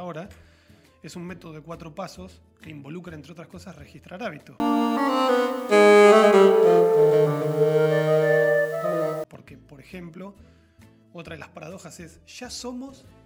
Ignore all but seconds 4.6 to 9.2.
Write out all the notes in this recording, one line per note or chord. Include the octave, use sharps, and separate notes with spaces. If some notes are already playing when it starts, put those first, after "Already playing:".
Already playing: A#3 D4
C#4
C4
B3
G#3 D#4
G4
A3
G#3
G3 A4
F3
D#3
D#3
D3
D#3
A4
A#4
D5
D#5
D5
E5
F3 D#5
E3
D#3 E5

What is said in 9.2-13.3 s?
Porque, por ejemplo, otra de las paradojas es, ya somos